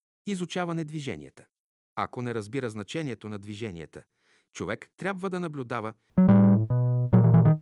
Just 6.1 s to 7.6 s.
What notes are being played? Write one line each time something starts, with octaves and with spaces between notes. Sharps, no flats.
F#3
A2 G3
B2
A#2 F#3
E3
E3
D#3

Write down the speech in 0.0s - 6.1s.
Изучаване движенията. Ако не разбира значението на движенията, човек трябва да наблюдава,